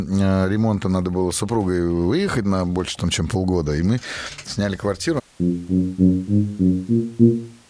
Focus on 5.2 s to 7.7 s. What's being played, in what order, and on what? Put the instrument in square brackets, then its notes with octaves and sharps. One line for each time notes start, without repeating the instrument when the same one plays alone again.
[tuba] F2
F#2
F#2
G#2
F#2
A#2
A#2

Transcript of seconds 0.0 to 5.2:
э, ремонта надо было с супругой выехать на больше, там, чем полгода, и мы сняли квартиру,